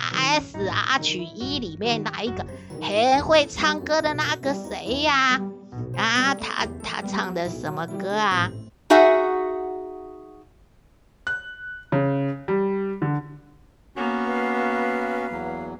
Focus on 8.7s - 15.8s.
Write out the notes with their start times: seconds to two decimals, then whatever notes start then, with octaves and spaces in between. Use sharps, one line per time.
8.90 D#4 F#4 G#4 E5 F#5
11.27 F#6
11.92 C#3
12.48 G3
13.02 D3
13.96 A#3 B3 C#4 F#4
14.26 B4 F5
15.30 E2 F#3